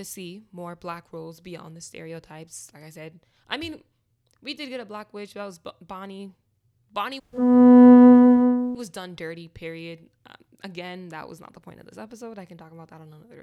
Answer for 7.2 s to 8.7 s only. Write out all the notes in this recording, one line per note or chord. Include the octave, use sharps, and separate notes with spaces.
B3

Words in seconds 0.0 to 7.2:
see more black roles beyond the stereotypes. Like I said, I mean, we did get a black witch. That was Bonnie. Bonnie